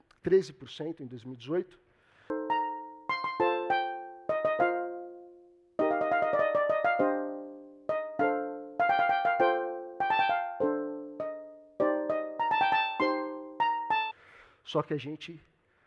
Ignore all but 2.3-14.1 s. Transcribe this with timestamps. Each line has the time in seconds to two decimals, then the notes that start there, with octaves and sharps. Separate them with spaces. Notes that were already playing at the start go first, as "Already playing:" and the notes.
Already playing: D#4 A4 C5
2.50 A#5
3.09 C6
3.24 C6
3.40 F4 A4 C5 A5
3.70 G5
4.29 D#5
4.45 D#5
4.59 F4 C5 F5
5.79 D#4 G4 A#4 D#5
5.91 F5
6.01 D#5
6.12 F5
6.22 D#5
6.33 D5
6.39 D#5
6.55 D5
6.70 D#5
6.85 F5
6.99 D4 G4 C5 D#5
7.89 D#5
8.19 D4 A4 C5 F5
8.80 F5
8.89 G5
8.99 F5
9.09 G5
9.25 F5
9.40 F4 A4 C5 G5
10.00 G5
10.10 A5
10.19 G5
10.29 F5
10.60 D4 A4 C5
11.20 D#5
11.80 D#4 G4 C5 D5
12.10 D#5
12.40 A#5
12.51 A5
12.61 G5
12.72 A5
13.00 D#4 G4 C5 C6
13.60 A#5
13.90 A5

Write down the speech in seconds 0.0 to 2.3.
13% em 2018.